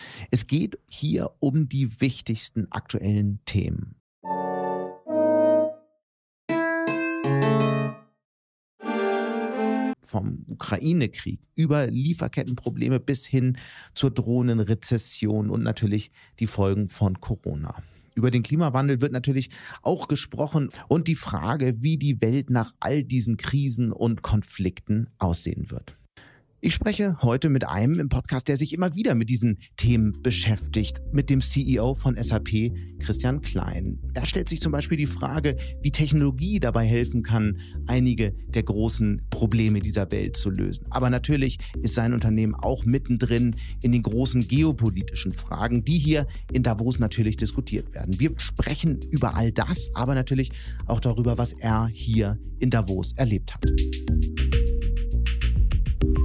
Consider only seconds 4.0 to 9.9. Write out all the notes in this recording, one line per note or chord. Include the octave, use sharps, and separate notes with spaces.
F#2 D3 F#4 D5 A5
A2 B3 D#4 D#5
E4
C5
C#3
A3
D#5
A3 A#3 D4 G4
A3 C4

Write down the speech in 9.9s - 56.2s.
Vom Ukraine-Krieg über Lieferkettenprobleme bis hin zur drohenden Rezession und natürlich die Folgen von Corona. Über den Klimawandel wird natürlich auch gesprochen und die Frage, wie die Welt nach all diesen Krisen und Konflikten aussehen wird. Ich spreche heute mit einem im Podcast, der sich immer wieder mit diesen Themen beschäftigt, mit dem CEO von SAP, Christian Klein. Er stellt sich zum Beispiel die Frage, wie Technologie dabei helfen kann, einige der großen Probleme dieser Welt zu lösen. Aber natürlich ist sein Unternehmen auch mittendrin in den großen geopolitischen Fragen, die hier in Davos natürlich diskutiert werden. Wir sprechen über all das, aber natürlich auch darüber, was er hier in Davos erlebt hat.